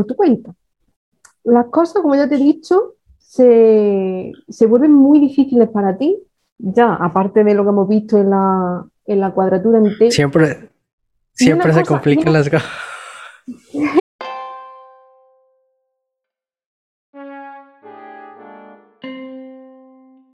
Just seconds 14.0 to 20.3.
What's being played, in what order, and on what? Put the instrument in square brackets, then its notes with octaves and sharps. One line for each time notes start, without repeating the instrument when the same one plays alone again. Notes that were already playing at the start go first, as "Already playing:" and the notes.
[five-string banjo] C5 [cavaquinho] G5 A5 C6
[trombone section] C#4
A2 D4 G4 G#4
G#3 A#3 D4 F4 F#4 A4
[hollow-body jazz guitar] C4